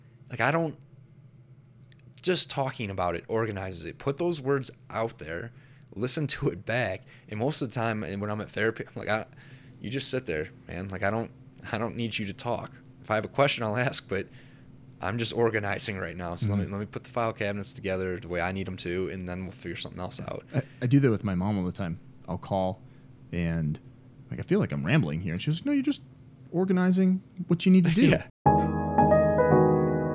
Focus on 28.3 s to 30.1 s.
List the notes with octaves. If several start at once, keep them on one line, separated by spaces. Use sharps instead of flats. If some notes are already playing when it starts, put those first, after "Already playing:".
E2 D#3 G#3 G#5
E2 D#3 G#3 G#5
D#5
B4
E2 D#3 G#3 F#4